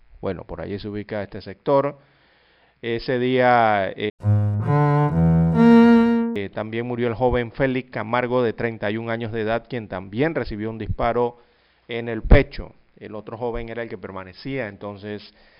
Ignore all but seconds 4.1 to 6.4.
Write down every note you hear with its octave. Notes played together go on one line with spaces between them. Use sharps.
G#2
D3
E2
A#3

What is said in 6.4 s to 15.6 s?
también murió el joven Félix Camargo de 31 años de edad, quien también recibió un disparo en el pecho. El otro joven era el que permanecía entonces